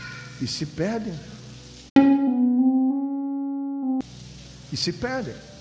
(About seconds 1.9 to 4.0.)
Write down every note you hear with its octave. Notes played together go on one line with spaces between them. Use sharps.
C#4
B3
C4
C#4
C4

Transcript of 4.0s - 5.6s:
e se perdem.